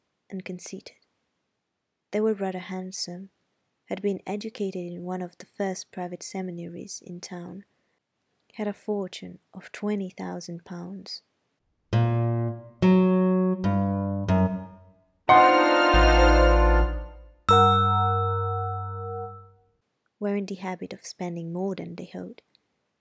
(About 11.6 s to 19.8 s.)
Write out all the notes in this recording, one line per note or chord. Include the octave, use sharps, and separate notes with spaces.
A#2
F#3
G2
F#2
B3 D4 D#4 F4 C5 F#5 C6 F6
A1
G2 A#4 F#5 E6